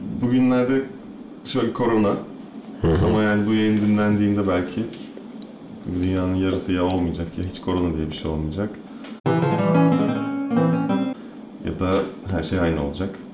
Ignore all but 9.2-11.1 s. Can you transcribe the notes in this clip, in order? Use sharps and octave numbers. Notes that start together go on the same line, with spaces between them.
C3 E3
C#3 F3
G#3
E3 G3
C#4
C4
G#3
C4
C#4
A#3
E3 C4
C#4
G3 C4